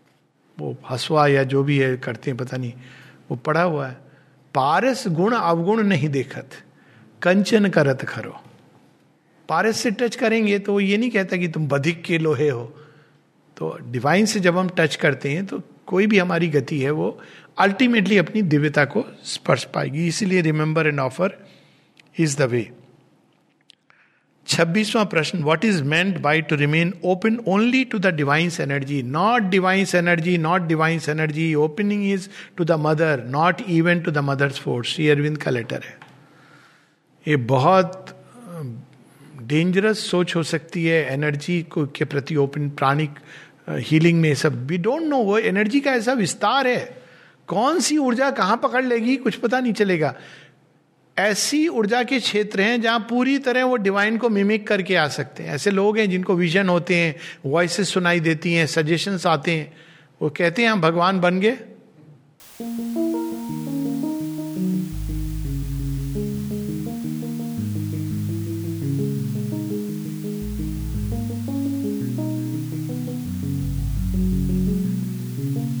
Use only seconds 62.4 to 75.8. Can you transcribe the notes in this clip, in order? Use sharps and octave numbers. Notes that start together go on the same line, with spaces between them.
A#3
A#3
E4
A#4
A#3
D#3
C#4
A#3
D#4
D#3
D#4
F#3
D#3
G#1
D#3
G#1
C#3
C#3
C#3
C#3
G#3
E2
G#3
D#3
A#3
D#3
A#3
A#3
G#2
D#3
D#3
G#2
E3
E3
E3
C#3
G#3
A#2
G#3
D#4
G#3
D#3
D#3
G#3
A#1
D#3
A#1
G#2
A#3
A#3
C#4
C#4
G#3
B2
D#4
B2
D#3
D#3
B3
B3
F#2
C#3
G#1
G#1
F#2
F#3
C#3
F#3
G#3
B2
B2
B2
C#3
A#3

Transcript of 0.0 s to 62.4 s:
वो हसवा या जो भी है, करते हैं, पता नहीं। वो पड़ा हुआ है। पारस गुण अवगुण नहीं देखत, कंचन करत खरो। पारस से टच करेंगे तो वो ये नहीं कहता कि तुम बधिक के लोहे हो। तो डिवाइन से जब हम टच करते हैं तो कोई भी हमारी गति है, वो अल्टीमेटली अपनी दिव्यता को स्पर्श पाएगी। इसीलिए remember and offer is the way छब्बीसवां प्रश्न what is meant by to remain open only to the divine's energy not divine's energy not divine's energy opening is to the mother not even to the mother's force Sri Aurobindo का letter है ये बहुत dangerous सोच हो सकती है energy को, के प्रति ओपन प्राणिक हीलिंग में सब। वी डोंट नो वो एनर्जी का ऐसा विस्तार है। कौन सी ऊर्जा कहाँ पकड़ लेगी? कुछ पता नहीं चलेगा। ऐसी ऊर्जा के क्षेत्र हैं जहाँ पूरी तरह वो डिवाइन को मिमिक करके आ सकते हैं। ऐसे लोग हैं जिनको विजन होते हैं वॉइसेस सुनाई देती हैं सजेशंस आते हैं। वो कहते हैं, हम भगवान बन गए।